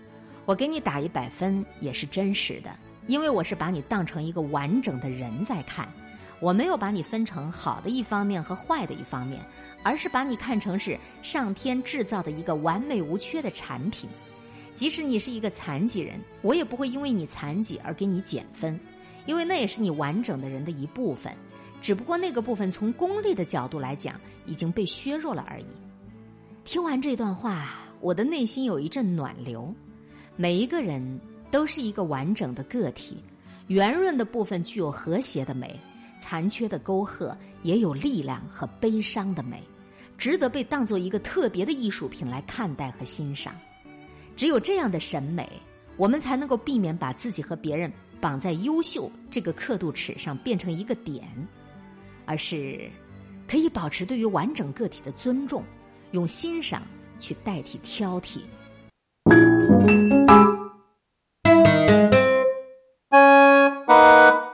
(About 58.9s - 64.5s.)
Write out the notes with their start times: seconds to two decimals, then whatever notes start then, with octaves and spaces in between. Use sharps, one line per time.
59.26 A#1 E4 G#6
59.69 G2 A#3
59.84 G#3 E7
60.11 C#4
60.28 G#3 G4 G#5 B5 D6 E6
61.45 E4
61.65 D#3
61.88 G#3
62.12 C4
63.13 C#4 G#5
63.89 A#3 D#4 B4 F#5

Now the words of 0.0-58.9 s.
：“我给你打一百分也是真实的，因为我是把你当成一个完整的人在看，我没有把你分成好的一方面和坏的一方面，而是把你看成是上天制造的一个完美无缺的产品。即使你是一个残疾人，我也不会因为你残疾而给你减分，因为那也是你完整的人的一部分，只不过那个部分从功利的角度来讲已经被削弱了而已。”听完这段话，我的内心有一阵暖流。每一个人都是一个完整的个体，圆润的部分具有和谐的美，残缺的沟壑也有力量和悲伤的美，值得被当做一个特别的艺术品来看待和欣赏。只有这样的审美，我们才能够避免把自己和别人绑在优秀这个刻度尺上变成一个点，而是可以保持对于完整个体的尊重。用欣赏去代替挑剔，